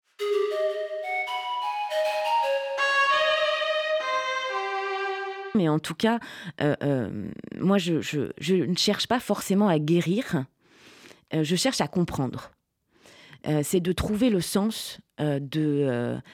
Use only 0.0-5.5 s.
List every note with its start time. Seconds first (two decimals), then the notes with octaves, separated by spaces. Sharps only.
0.20 G#4
0.32 G4
0.50 D#5
0.70 D#5
1.03 F#5
1.27 B5
1.62 G#5
1.90 D#5
2.04 G#5
2.25 A#5
2.43 C#5
2.78 C#5
3.12 D#5
4.00 C5
4.52 G4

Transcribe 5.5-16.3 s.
Mais en tout cas, moi, je, je, ne cherche pas forcément à guérir, je cherche à comprendre. Euh, c'est de trouver le sens euh, de, euh,